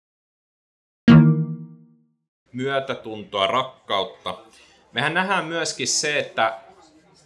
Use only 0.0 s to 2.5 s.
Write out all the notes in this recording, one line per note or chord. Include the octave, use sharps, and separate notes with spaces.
D#3 E3 A#3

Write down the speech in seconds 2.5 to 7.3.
myötätuntoa, rakkautta. Mehän nähdään myöskin se, että